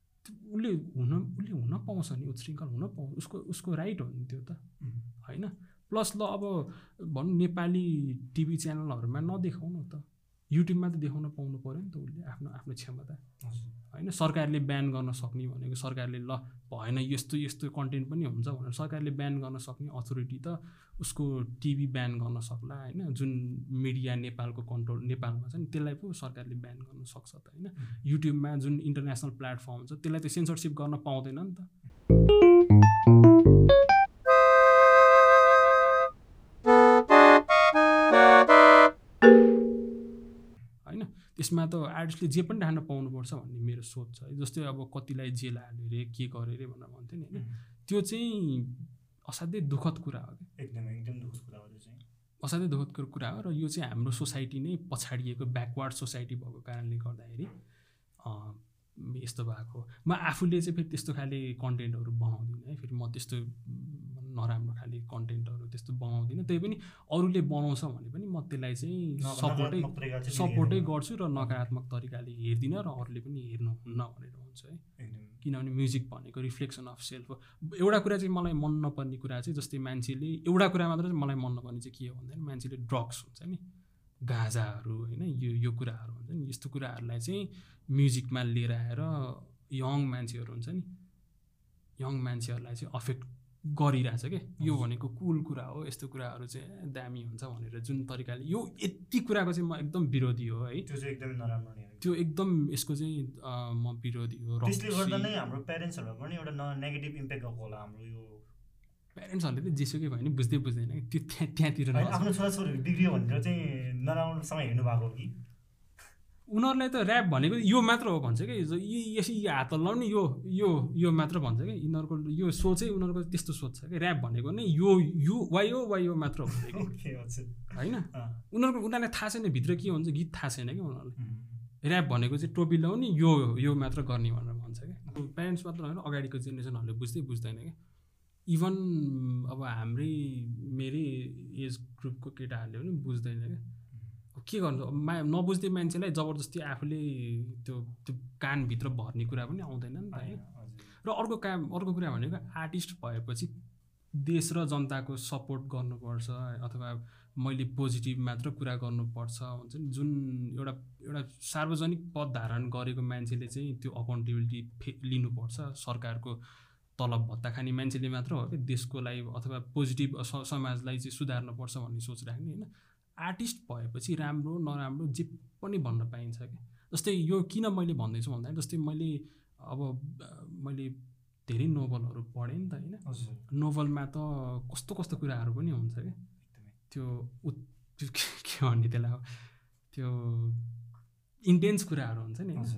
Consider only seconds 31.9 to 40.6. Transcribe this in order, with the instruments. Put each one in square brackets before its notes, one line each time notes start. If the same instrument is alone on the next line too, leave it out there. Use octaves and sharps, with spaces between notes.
[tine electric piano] A1
G#4
F4
G#2
A5
A#2
E4
G1
C#5
G5
[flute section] C5 E5 D#6 G6
[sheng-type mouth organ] B3 A4
D4 F#4 G#4 D#5 A5 C6
D#5 F5 C#6
D#4 G#5
A#3 F#4 C#5 D5 F#5
D#4 B4 D5 E5 C6
[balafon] A#3 G4 G#4 A#4 B4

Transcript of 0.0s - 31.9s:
उसले हुन उसले हुन पाउँछ नि उच्छृङ्खल हुन पाउँछ। उसको उसको राइट हो नि त्यो त। होइन। प्लस ल अब भनौँ नेपाली टिभी च्यानलहरूमा नदेखाउनु त। युट्युबमा त देखाउन पाउनु पऱ्यो नि त उसले आफ्नो आफ्नो क्षमता। होइन? सरकारले ब्यान गर्न सक्ने भनेको सरकारले ल भएन यस्तो यस्तो कन्टेन्ट पनि हुन्छ भनेर सरकारले ब्यान गर्न सक्ने अथोरिटी त उसको टिभी ब्यान गर्न सक्ला होइन? जुन मिडिया नेपालको कन्ट्रोल नेपालमा छ नि त्यसलाई पो सरकारले ब्यान गर्न सक्छ त होइन? युट्युबमा जुन इन्टरनेसनल प्लेटफर्म छ त्यसलाई त सेन्सरसिप गर्न पाउँदैन नि त